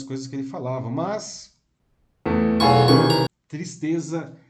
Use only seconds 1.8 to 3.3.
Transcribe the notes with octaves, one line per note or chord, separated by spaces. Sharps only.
E2 A3
B1 E2 A4 F5 G#5 C#6
C3 D#3 E3 C#6
A#5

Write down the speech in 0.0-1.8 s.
coisas que ele falava. Mas